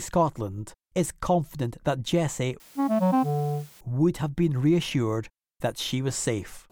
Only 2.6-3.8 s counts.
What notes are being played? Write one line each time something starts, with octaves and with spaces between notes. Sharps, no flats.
C#4
A3
F#3
C4
D3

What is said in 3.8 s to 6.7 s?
would have been reassured that she was safe.